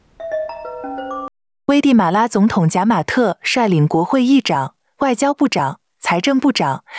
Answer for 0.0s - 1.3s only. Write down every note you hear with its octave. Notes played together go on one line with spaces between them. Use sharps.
E5
D#5
A#5
B4
C#4
C5
D6